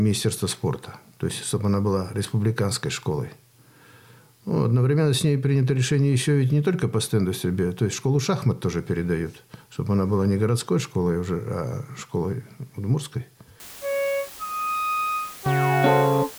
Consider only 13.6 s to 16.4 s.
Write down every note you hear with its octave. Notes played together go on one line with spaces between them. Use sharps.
C#5
D#6
C#3 F#4
C#4 A4 C5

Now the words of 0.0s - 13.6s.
Министерства спорта. То есть, чтобы она была республиканской школой. Ну, одновременно с ней принято решение еще ведь не только по стенду стрельбе, то есть школу шахмат тоже передают, чтобы она была не городской школой уже, а школой удмурской,